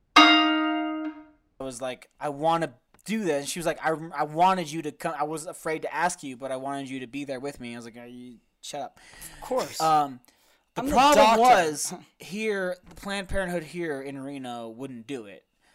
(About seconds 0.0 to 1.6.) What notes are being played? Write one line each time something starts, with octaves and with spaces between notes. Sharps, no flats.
D#4 F5 D#6